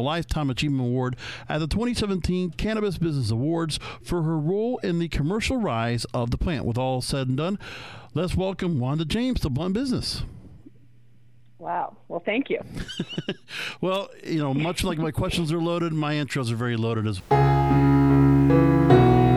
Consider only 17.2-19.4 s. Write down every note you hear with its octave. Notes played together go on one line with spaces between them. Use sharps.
C#2 G#4
C#3
C#2
E3
B1 F#4